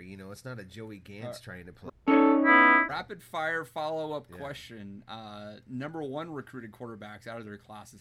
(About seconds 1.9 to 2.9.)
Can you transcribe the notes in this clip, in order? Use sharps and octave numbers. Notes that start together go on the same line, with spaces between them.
C#4 D#4 A4 C#5
B3 E4